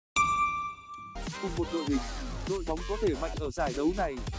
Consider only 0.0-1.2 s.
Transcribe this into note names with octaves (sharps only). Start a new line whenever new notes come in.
D6